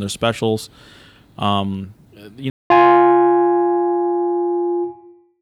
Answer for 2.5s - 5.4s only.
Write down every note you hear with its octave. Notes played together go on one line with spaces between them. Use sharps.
F4 G#5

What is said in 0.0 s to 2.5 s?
their specials. Um, you